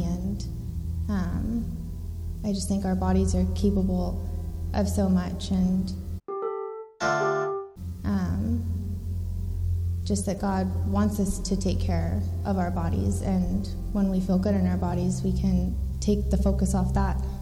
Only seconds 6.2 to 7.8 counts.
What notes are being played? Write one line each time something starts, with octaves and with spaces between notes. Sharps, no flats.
G4
A4
D3 A3 F4 A4
G4